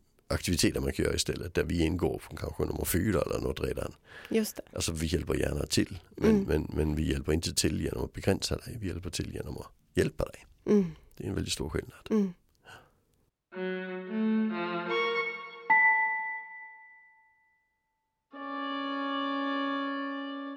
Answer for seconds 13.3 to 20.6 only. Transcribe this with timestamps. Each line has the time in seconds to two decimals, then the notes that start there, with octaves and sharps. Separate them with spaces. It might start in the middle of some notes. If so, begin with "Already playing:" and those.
13.54 F#3
14.08 A3
14.52 F3
14.88 A#4 C#6
15.70 A5 B6
18.37 C#4 D5